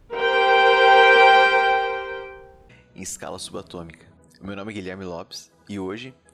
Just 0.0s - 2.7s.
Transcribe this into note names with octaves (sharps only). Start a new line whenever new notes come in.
G4 A#4 C5 G5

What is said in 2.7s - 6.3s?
em escala subatômica. Meu nome é Guilherme Lopes e hoje,